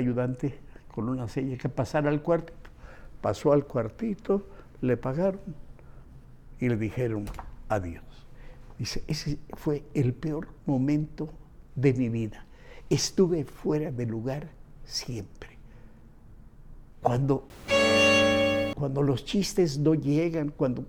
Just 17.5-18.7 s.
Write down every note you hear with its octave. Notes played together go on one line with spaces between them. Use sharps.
G2 A3 C#5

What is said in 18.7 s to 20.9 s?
cuando los chistes no llegan, cuando,